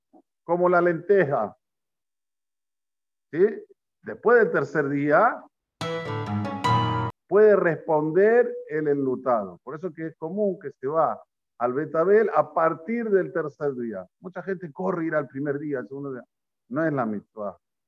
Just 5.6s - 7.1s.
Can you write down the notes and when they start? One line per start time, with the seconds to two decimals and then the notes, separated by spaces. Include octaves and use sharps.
5.81 E3 E5
6.05 A2 D3
6.26 G#2
6.45 C#4
6.64 F#2 A#2 D#3 B5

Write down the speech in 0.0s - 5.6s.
como la lenteja. Después del tercer día,